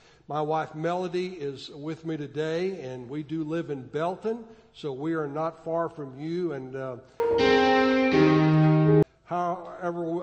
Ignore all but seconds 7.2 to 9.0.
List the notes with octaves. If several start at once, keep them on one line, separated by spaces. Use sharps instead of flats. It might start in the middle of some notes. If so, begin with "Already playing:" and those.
Already playing: A#4
A#4
C4 G#4
D#3 G4
G#4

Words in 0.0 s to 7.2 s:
My wife Melody is with me today and we do live in Belton, so we are not far from you and, uh,